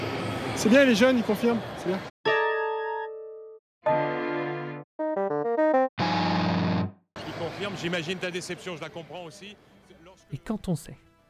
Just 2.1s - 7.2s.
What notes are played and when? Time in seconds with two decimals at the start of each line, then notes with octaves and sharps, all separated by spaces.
2.25 A4 D5 D#5 A5 A#5 G#6
3.86 D3 B3 F4 D#5 A5 D#6
4.99 D#4
5.16 G3
5.30 D3
5.44 A#3
5.57 D#4
5.73 C4
5.99 G2 F3 D#4 G#5